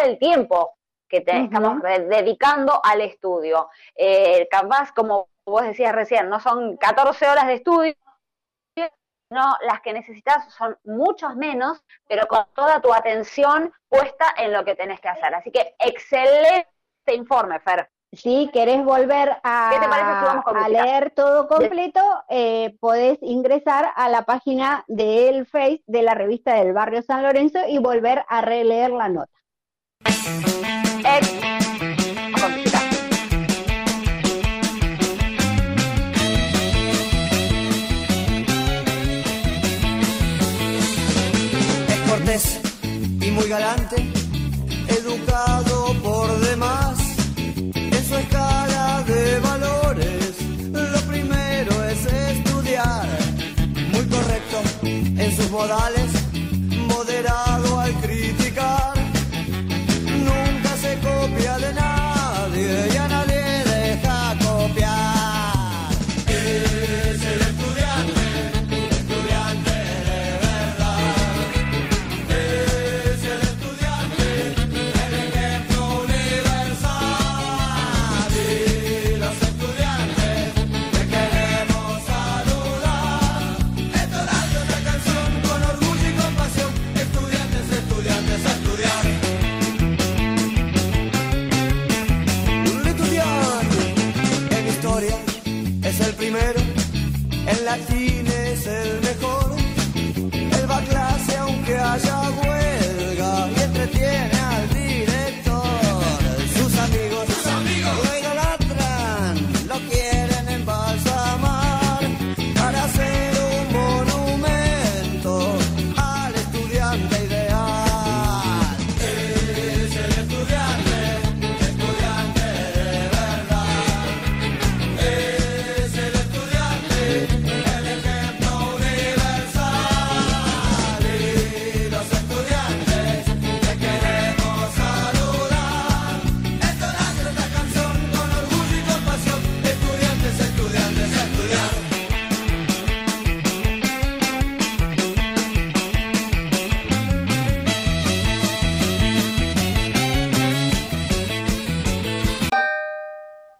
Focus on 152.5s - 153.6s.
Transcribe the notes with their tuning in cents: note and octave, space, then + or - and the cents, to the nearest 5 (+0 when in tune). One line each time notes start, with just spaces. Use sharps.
D#5 -30 G5 +0